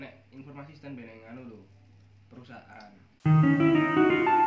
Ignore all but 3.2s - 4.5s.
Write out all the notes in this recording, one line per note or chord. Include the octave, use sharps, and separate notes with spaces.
D#3
C#4
E4
D#4
F#4
F4
A5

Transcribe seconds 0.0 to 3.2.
nek informasi standby nang anu lho perusahaan.